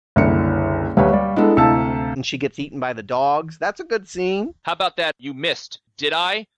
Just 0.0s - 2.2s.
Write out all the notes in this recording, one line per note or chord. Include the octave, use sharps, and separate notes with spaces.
F#1 C2 D3 E4 C#7
D2 F#3 G3 B4 C#5 F5 C#6
G3 D5
G#3 B3 D4 E4 A4 D#5
D2 C3 F5 A5 A#5 E6 B6 C#7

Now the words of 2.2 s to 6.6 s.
and she gets eaten by the dogs, that's a good scene. How about that you missed? Did I?